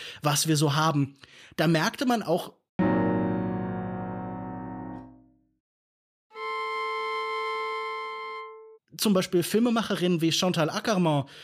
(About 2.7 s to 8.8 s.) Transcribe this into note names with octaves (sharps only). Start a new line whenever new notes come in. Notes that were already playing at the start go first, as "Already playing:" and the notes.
G#1 A#2 D#3 F#3
A4 C6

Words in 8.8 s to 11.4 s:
zum Beispiel Filmemacherinnen wie Chantal Ackermann,